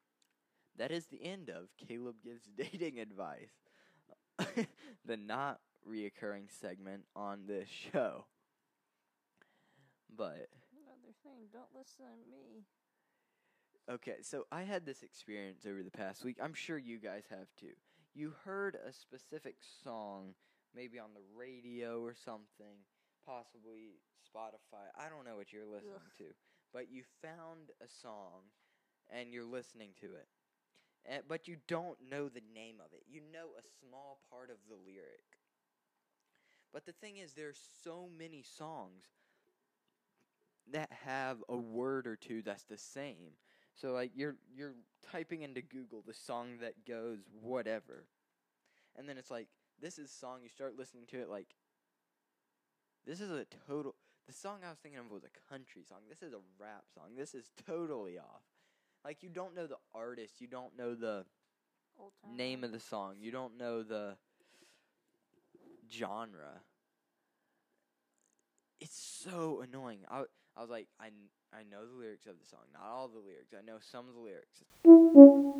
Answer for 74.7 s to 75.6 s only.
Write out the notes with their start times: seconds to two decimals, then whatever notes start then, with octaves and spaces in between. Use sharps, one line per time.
74.86 E4
75.16 C#4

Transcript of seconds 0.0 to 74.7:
that is the end of Caleb Gives Dating Advice, the not reoccurring segment on this show. But Another thing, don't listen to me. Okay, so I had this experience over the past week. I'm sure you guys have too. You heard a specific song, maybe on the radio or something, possibly Spotify. I don't know what you're listening Ugh. to, but you found a song and you're listening to it. And, but you don't know the name of it. You know a small part of the lyric. But the thing is, there's so many songs that have a word or two that's the same. So like you're you're typing into Google the song that goes whatever. And then it's like this is a song you start listening to it like this is a total the song I was thinking of was a country song. This is a rap song. This is totally off. Like you don't know the artist, you don't know the name of the song, you don't know the genre. It's so annoying. I I was like I I know the lyrics of the song, not all the lyrics. I know some of the lyrics.